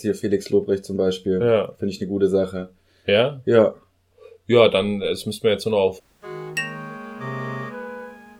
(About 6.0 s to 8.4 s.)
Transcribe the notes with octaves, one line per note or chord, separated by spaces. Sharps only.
D#3 G#3 F#4 G#4
G#3 A#3 C#5 G5 A#6 E7 F7
C3 C#5 D#5 D6
B4 G#5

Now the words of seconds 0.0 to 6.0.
hier Felix Lobrecht zum Beispiel, Ja. finde ich eine gute Sache. Ja? Ja, Ja, dann, es müssen wir jetzt nur noch auf